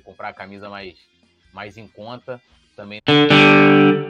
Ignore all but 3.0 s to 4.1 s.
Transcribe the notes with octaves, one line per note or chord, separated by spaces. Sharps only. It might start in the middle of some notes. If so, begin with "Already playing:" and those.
D3
D3 G3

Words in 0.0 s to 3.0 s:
ir comprar a camisa mais, mais em conta, também